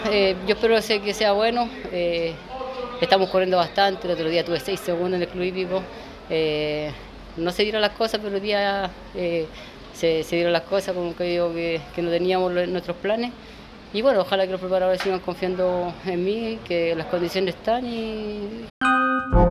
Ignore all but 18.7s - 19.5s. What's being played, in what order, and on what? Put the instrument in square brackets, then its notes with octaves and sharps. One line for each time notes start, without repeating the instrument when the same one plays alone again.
[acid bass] C4 [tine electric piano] D#6 F#6 G6
[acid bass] E1 [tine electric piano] A1 [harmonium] G#2 F3